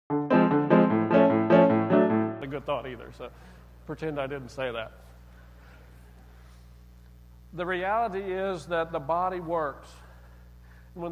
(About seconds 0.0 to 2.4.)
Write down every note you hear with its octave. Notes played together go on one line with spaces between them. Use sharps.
D3
F3 G#3 C4
D3
F3 G#3 C4
A2
F3 A3 C#4
A2
F3 A3 C#4
A2
F#3 A3 D4
A2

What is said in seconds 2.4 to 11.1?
a good thought either. So pretend I didn't say that. The reality is that the body works. And when